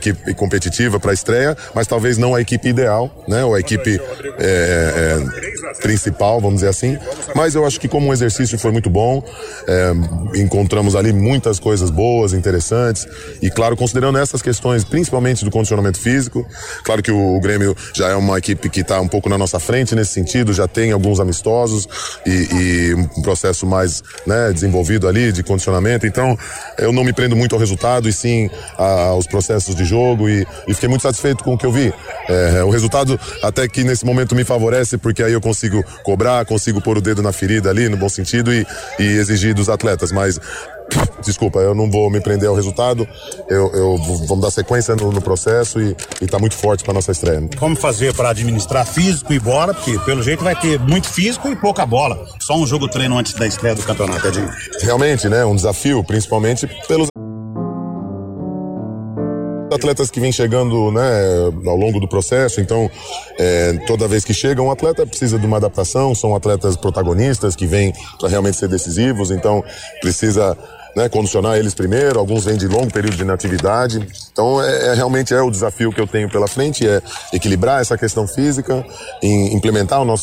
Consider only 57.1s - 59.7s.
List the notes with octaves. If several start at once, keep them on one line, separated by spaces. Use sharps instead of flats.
A2
F3 G#3 C4
G2
D3 F#3
A2
F3 A3 D4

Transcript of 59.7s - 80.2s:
atletas que vêm chegando, né? Ao longo do processo. Então, é, toda vez que chega um atleta precisa de uma adaptação. São atletas protagonistas que vêm para realmente ser decisivos. Então, precisa né, condicionar eles primeiro, alguns vêm de longo período de inatividade. Então, é, é, realmente é o desafio que eu tenho pela frente, é equilibrar essa questão física, em, implementar o nosso